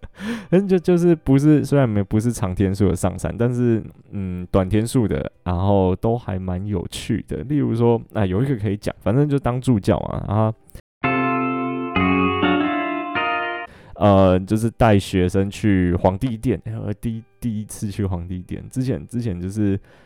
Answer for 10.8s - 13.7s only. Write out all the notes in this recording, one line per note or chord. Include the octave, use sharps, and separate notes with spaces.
C3 F4 A4
F#2 F#4 G#4
F#3 D4 F4 F#4
E4 F4
F4 A#4 D#5